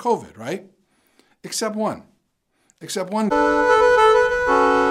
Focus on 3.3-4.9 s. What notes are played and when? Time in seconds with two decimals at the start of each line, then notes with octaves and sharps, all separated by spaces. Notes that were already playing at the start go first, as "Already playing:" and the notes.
Already playing: D4 A4 B4
3.69 A4
3.80 B4
3.97 A4
4.14 B4
4.30 B4
4.47 C#4 F#4 A4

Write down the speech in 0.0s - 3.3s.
COVID, right? Except one. Except one